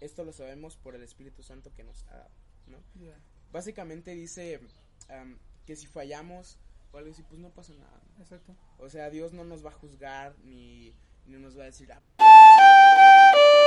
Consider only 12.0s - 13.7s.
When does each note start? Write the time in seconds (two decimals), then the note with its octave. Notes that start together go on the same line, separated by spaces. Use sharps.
12.23 A5
12.60 G5
12.98 G5
13.36 D5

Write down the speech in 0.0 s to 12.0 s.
Esto lo sabemos por el Espíritu Santo que nos ha dado. ¿no? Básicamente dice que si fallamos o algo así, pues no pasa nada. ¿no? Exacto. O sea, Dios no nos va a juzgar ni, ni nos va a decir, ah,